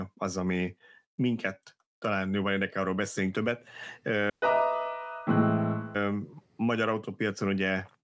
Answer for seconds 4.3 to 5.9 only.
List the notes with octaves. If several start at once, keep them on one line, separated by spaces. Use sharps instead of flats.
B4 D#5 E5 A#5 D6
A2 E3 G#3 C4 F#6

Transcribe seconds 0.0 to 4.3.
az, ami minket talán jobban érdekel, arról beszélünk többet.